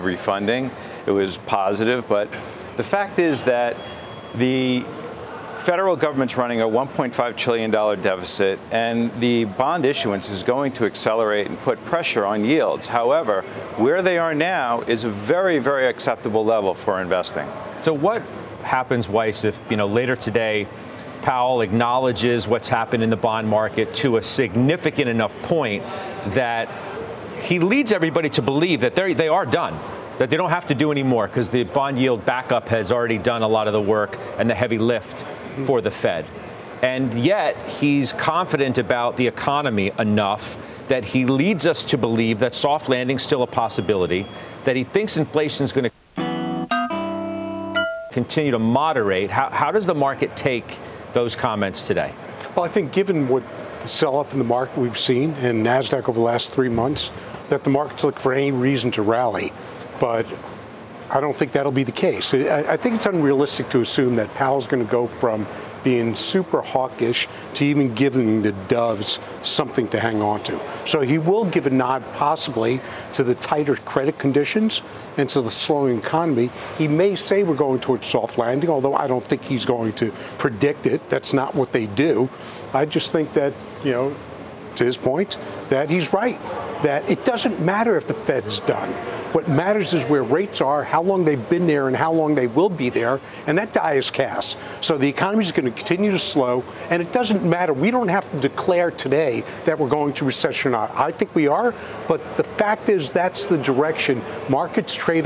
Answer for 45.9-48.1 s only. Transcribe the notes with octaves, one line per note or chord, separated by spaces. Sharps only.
F#2 E3 B3
B3 F5 D#6 G6
G2 E4
E5 F6 F#7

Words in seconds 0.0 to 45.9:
refunding, it was positive, but the fact is that the federal government's running a $1.5 trillion deficit, and the bond issuance is going to accelerate and put pressure on yields. However, where they are now is a very, very acceptable level for investing. So what happens, Weiss, if you know later today Powell acknowledges what's happened in the bond market to a significant enough point that he leads everybody to believe that they are done, that they don't have to do anymore because the bond yield backup has already done a lot of the work and the heavy lift for the Fed. And yet, he's confident about the economy enough that he leads us to believe that soft landing is still a possibility, that he thinks inflation is going to